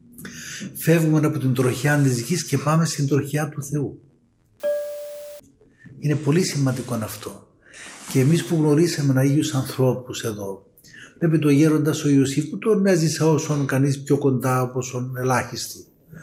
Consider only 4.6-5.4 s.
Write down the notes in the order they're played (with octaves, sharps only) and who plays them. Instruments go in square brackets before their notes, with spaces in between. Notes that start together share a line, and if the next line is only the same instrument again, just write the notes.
[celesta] D5